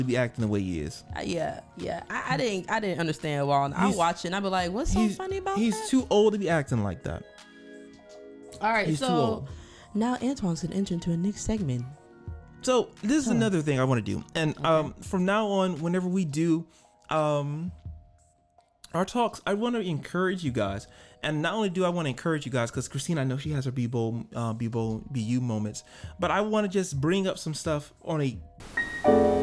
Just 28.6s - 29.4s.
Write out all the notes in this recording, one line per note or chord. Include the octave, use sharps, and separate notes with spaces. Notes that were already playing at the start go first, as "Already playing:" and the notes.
A#6
F2 A3 G#4 D5 F#5